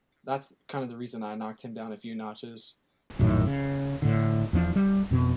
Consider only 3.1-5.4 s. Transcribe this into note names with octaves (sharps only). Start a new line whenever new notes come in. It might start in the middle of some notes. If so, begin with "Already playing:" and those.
A#1 F#2 A2 D#3
C#3
A2 D3
E2 F3 D4
G3
F2 B2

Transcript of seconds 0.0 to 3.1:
that's kind of the reason I knocked him down a few notches.